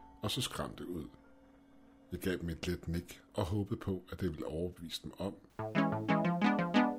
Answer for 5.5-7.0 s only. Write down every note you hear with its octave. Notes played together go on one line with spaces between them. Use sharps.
A2
E3 G#3 C#4
A2
E3 G#3 C#4
F3
G#3 B3 D4
F3
G#3 B3 D4